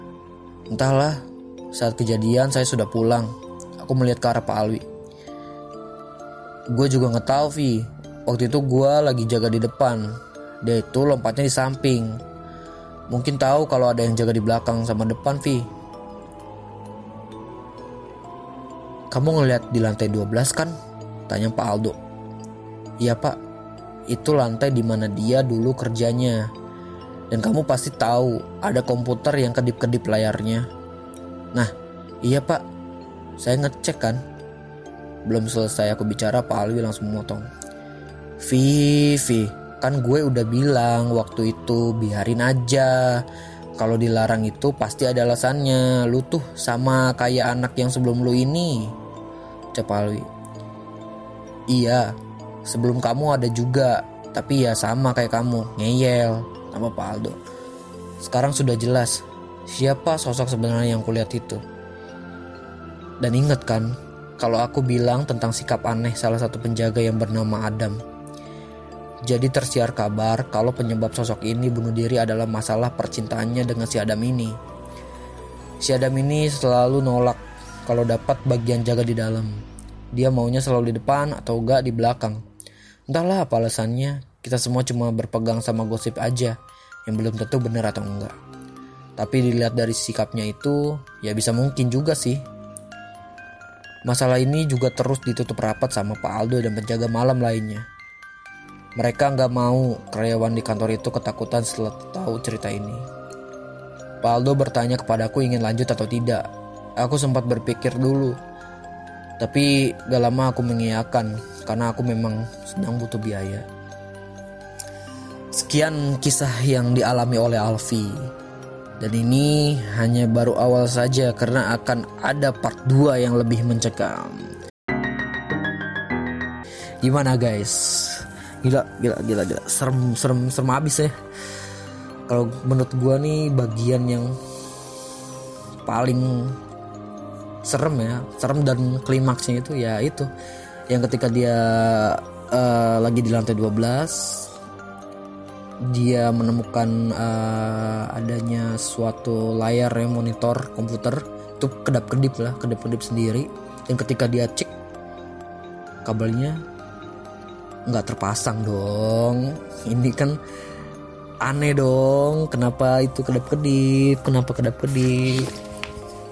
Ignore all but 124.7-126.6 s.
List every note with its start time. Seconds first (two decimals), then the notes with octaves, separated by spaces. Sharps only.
124.88 C#2 B2 B6
125.04 A#6
125.19 A#6
125.34 A#6
125.50 G2 D#3 A#6
125.64 G#6
125.81 G6
125.96 G#6
126.10 E2 B2 B6
126.27 A#6
126.41 A#6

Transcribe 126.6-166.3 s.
Gimana guys? Gila, gila, gila, gila. Serem, serem, serem abis ya. Kalau menurut gua nih bagian yang paling serem ya, serem dan klimaksnya itu ya itu yang ketika dia uh, lagi di lantai 12 dia menemukan uh, adanya suatu layar yang monitor komputer itu kedap-kedip lah kedap-kedip sendiri dan ketika dia cek kabelnya nggak terpasang dong. Ini kan aneh dong kenapa itu kedap-kedip kenapa kedap-kedip?